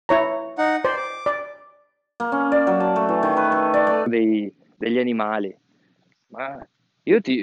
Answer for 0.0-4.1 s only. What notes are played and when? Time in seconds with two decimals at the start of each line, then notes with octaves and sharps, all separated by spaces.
0.09 E4 C#5 A#5
0.58 D#4 F#5
0.85 C5 D5
0.97 D6
1.26 D5
2.20 A#3
2.32 C#4
2.52 D5
2.67 F#3
2.80 A5
2.96 A3
3.09 E3
3.23 D#3
3.37 B4
3.52 A4
3.74 D5
3.87 A3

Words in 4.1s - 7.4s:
dei, degli animali. Ma io ti,